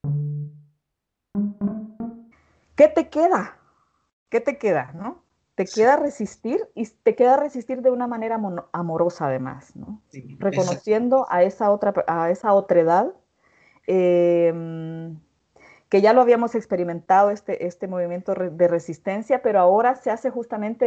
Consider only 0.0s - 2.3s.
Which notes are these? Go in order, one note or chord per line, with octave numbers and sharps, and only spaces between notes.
D3
G#3
G#3
A3
A#3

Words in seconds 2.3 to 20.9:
¿qué te queda? ¿Qué te queda, no? Te queda resistir y te queda resistir de una manera amorosa además, ¿no? Reconociendo a esa otra, a esa otredad em, que ya lo habíamos experimentado este, este movimiento de resistencia, pero ahora se hace justamente